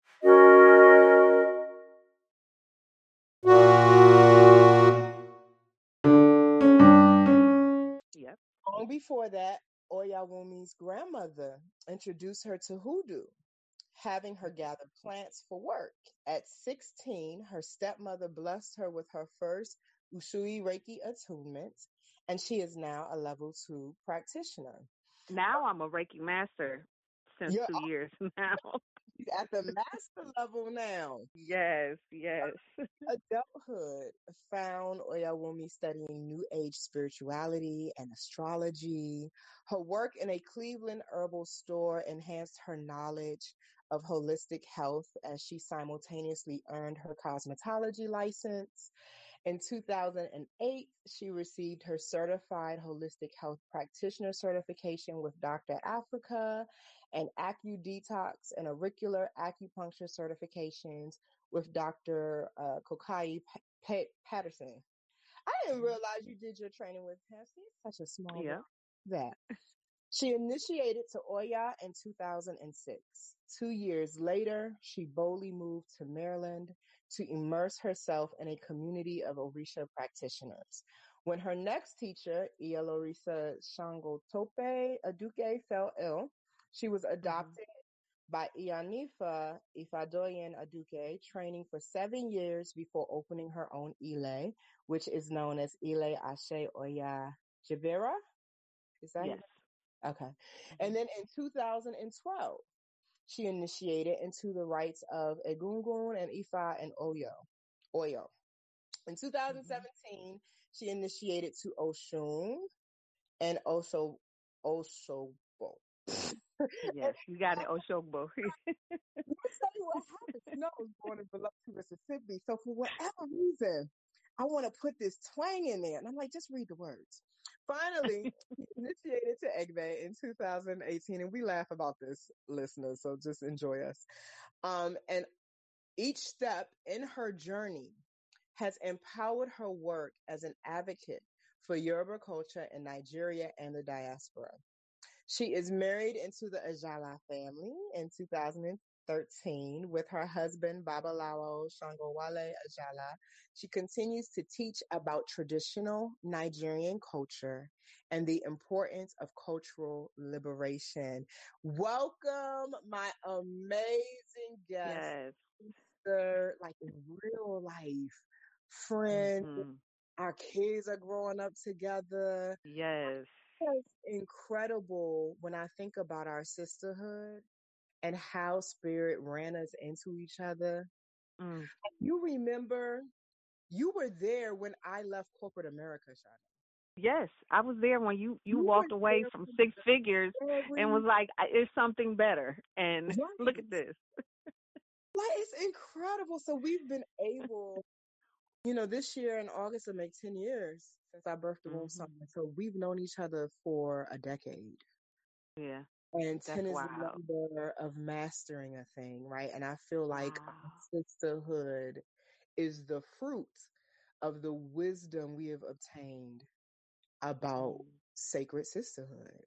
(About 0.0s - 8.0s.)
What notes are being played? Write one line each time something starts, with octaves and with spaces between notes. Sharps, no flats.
C#4 F#4 A#4 D#5
A#2 F#4
D3
C#4
G2
C#4